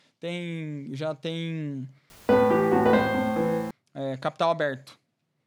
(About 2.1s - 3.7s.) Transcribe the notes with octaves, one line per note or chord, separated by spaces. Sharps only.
A2 B4
E3 G4
A2 F#4
B4
A2 C5
A2
E3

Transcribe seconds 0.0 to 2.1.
tem já tem